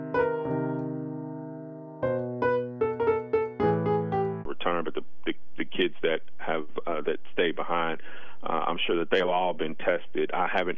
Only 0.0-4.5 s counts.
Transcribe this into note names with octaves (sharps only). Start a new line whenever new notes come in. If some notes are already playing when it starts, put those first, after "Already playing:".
Already playing: C3 D#3
B4
A#4
C3 D#3
B2 C5
B4
A4
A#4
A4
A4
A2 E3 G#4
G#4
G4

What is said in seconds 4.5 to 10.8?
returned, but the the, the kids that have uh, that stay behind. Uh, I'm sure that they've all been tested. I haven't